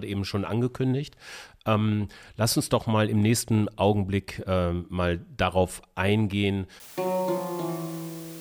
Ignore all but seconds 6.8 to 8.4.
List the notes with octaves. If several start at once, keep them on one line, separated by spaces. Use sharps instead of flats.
F#3
F3
E3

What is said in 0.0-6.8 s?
eben schon angekündigt. Ähm, lass uns doch mal im nächsten Augenblick ähm, mal darauf eingehen.